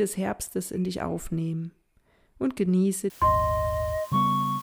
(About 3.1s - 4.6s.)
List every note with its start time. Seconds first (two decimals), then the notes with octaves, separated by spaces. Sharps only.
3.22 D#1 G#1 D#5 C6
4.12 C#3 G3 B3 C#6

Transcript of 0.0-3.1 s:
des Herbstes in dich aufnehmen und genieße